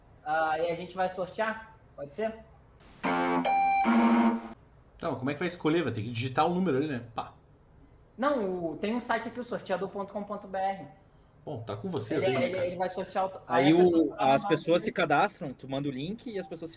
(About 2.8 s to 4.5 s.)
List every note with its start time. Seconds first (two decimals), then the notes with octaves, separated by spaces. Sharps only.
3.05 F3 C4
3.46 G5
3.85 A2 A#3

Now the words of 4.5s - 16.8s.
Não, como é que vai escolher? Vai ter que digitar o um número ali, né? Pá. Não, o, tem um site aqui, o sorteador.com.br. Bom, tá com vocês ele, aí. Ele, ele, vai sortear. O... Aí, aí o, as pessoas se cadastram, tu manda o link e as pessoas se